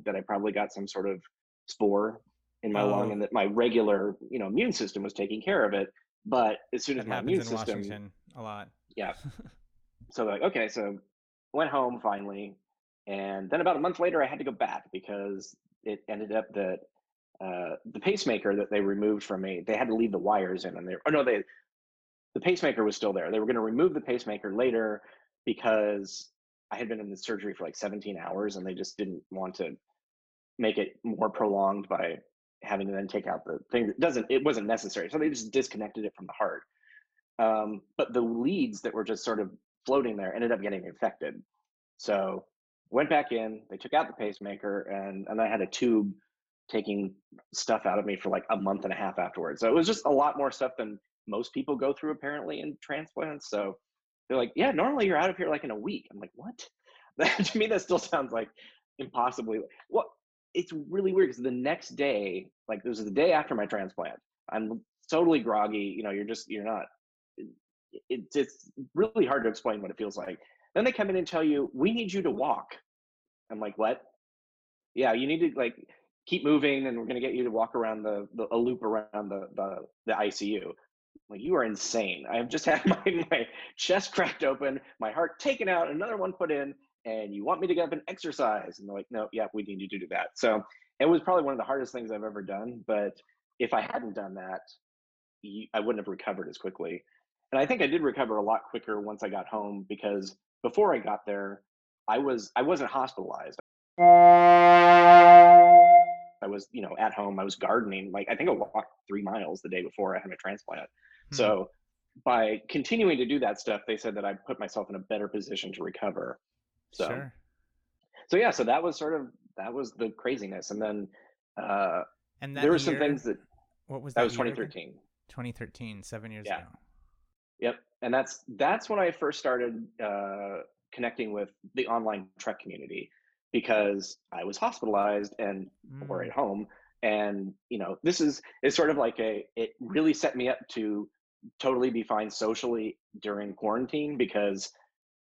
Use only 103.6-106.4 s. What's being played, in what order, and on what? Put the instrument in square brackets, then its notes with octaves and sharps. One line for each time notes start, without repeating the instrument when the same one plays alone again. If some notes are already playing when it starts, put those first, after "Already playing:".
[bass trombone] F3 [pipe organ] F5